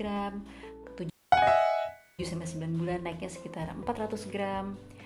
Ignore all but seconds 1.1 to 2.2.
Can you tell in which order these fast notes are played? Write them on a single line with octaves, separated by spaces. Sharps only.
F#5 G#5 D#5 E5